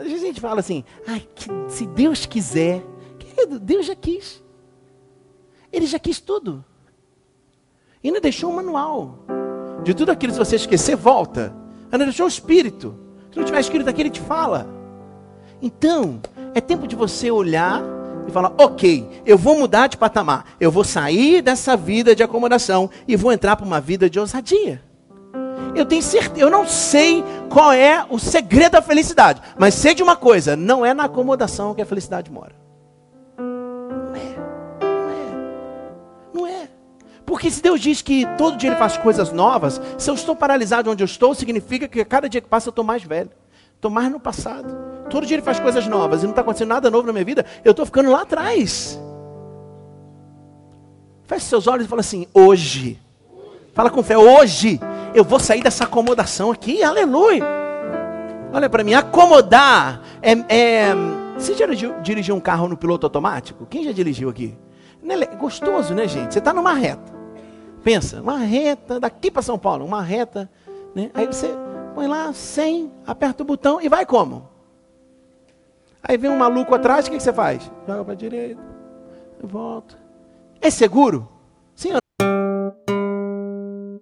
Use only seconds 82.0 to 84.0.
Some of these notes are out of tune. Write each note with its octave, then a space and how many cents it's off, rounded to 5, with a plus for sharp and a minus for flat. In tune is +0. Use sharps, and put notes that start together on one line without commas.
G3 +5
G3 +40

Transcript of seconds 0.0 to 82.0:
vezes a gente fala assim, ai, que, se Deus quiser, querido, Deus já quis. Ele já quis tudo. E ainda deixou um manual. De tudo aquilo, se você esquecer, volta. Ainda deixou o Espírito. Se não tiver escrito aqui, ele te fala. Então, é tempo de você olhar e falar: ok, eu vou mudar de patamar. Eu vou sair dessa vida de acomodação e vou entrar para uma vida de ousadia. Eu tenho certeza, eu não sei qual é o segredo da felicidade, mas sei de uma coisa: não é na acomodação que a felicidade mora. Não é, não é, não é. Porque se Deus diz que todo dia Ele faz coisas novas, se eu estou paralisado onde eu estou, significa que cada dia que passa eu estou mais velho, estou mais no passado. Todo dia Ele faz coisas novas e não está acontecendo nada novo na minha vida, eu estou ficando lá atrás. Feche seus olhos e fala assim: hoje. Fala com fé, hoje eu vou sair dessa acomodação aqui, aleluia. Olha para mim, acomodar é, é... Você já dirigiu, um carro no piloto automático? Quem já dirigiu aqui? É gostoso, né, gente? Você está numa reta. Pensa, uma reta daqui para São Paulo, uma reta, né? Aí você põe lá 100, aperta o botão e vai como? Aí vem um maluco atrás, o que, você faz? Joga para a direita, volta. É seguro? Sim ou